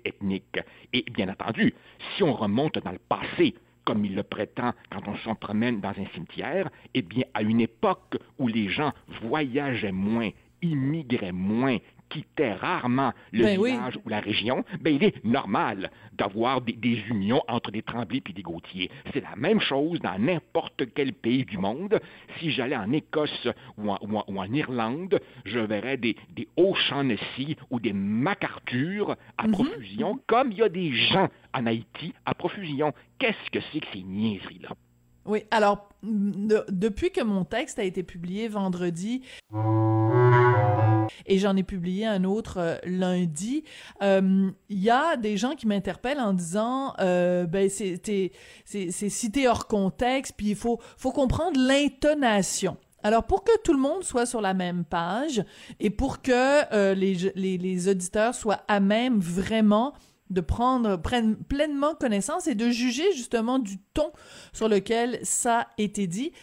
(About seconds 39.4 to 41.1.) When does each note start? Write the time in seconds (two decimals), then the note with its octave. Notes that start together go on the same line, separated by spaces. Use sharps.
39.53 A2
40.09 B2
40.31 B2
40.53 G#2
40.76 A2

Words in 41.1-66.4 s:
et j'en ai publié un autre euh, lundi, il y a des gens qui m'interpellent en disant ben c'est c'est cité hors contexte puis il faut faut comprendre l'intonation. Alors pour que tout le monde soit sur la même page et pour que euh, les, les, les, auditeurs soient à même vraiment de prendre prennent pleinement connaissance et de juger justement du ton sur lequel ça a été dit.